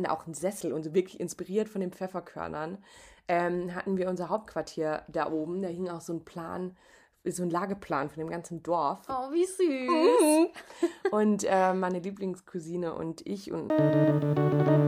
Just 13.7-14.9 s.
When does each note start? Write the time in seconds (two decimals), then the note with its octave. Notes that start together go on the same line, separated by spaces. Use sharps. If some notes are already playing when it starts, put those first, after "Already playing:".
Already playing: D#4
13.78 D3
13.93 D3
14.08 D3
14.22 D3
14.37 D3 F#4
14.52 D3
14.60 F#4
14.66 D3 D#4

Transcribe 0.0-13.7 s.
da auch einen Sessel und so wirklich inspiriert von den Pfefferkörnern, ähm, hatten wir unser Hauptquartier da oben, da hing auch so ein Plan so ein Lageplan von dem ganzen Dorf. Oh, wie süß. Und äh, meine Lieblingscousine und ich und